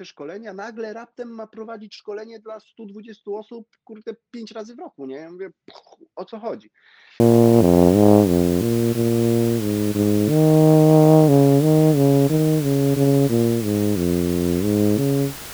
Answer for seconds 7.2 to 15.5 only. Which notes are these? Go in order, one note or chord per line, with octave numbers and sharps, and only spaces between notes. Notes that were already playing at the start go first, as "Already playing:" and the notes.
Already playing: A#2
F2
G#2
F2
A#2
A#2
G#2
G#2
D#3
C#3
D#3
C#3
D#3
C#3
C#3
A#2
G#2
F2
G#2
C#3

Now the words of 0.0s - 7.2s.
szkolenia, nagle raptem ma prowadzić szkolenie dla 120 osób, kurde, pięć razy w roku, nie? Ja mówię, o co chodzi?